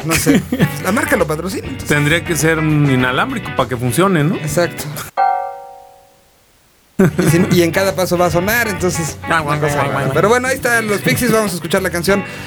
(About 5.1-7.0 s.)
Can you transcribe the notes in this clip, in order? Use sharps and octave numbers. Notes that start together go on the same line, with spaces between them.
B4 C#5 F#5 G5 A#5 D6